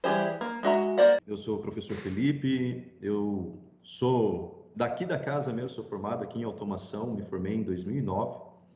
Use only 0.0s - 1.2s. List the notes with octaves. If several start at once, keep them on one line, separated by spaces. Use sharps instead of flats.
E3 G3 G4 G#4 C5
A#3
G#3 F#4 E5 A#5
A#3 C5 D5 F#5